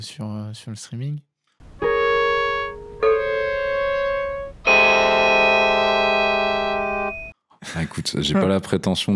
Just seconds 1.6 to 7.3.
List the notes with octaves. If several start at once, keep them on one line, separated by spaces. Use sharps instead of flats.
G#4 A#4 C#5
A4 C5 C#5
G#3 G4 A4 C5 E5 D#7